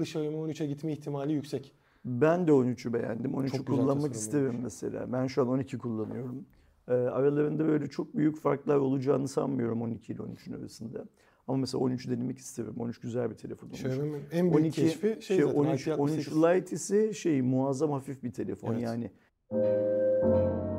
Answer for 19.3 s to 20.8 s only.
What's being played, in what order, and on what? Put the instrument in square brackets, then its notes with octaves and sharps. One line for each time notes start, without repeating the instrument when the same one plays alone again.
[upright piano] A2 G3 D#4 [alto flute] C5
[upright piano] F#1 F#2 F#3 A3 D#4
[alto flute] D#5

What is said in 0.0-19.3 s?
Xiaomi 13'e gitme ihtimali yüksek. Ben de 13'ü beğendim. 13'ü Çok güzel kullanmak isterim olmuş. mesela. Ben şu an 12 kullanıyorum. Ee, aralarında böyle çok büyük farklar olacağını sanmıyorum 12 ile 13'ün arasında. Ama mesela 13'ü denemek isterim. 13 güzel bir telefon olmuş. Xiaomi'nin en büyük keşfi şey, zaten 13, IP68. 13 Lite ise şey muazzam hafif bir telefon. Evet. Yani